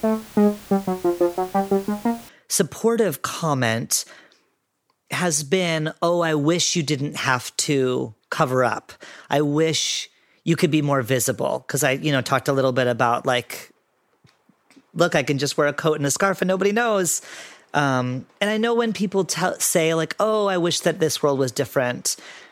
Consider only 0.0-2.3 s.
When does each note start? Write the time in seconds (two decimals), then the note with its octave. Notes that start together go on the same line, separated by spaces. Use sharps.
0.03 A3
0.37 G#3
0.71 G3
0.87 F#3
1.04 F3
1.21 F3
1.38 F#3
1.55 G3
1.71 G3
1.88 G#3
2.05 A#3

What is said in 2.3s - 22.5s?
supportive comment has been, Oh, I wish you didn't have to cover up. I wish you could be more visible. Cause I, you know, talked a little bit about like, look, I can just wear a coat and a scarf and nobody knows. Um, and I know when people t- say like, "Oh, I wish that this world was different,"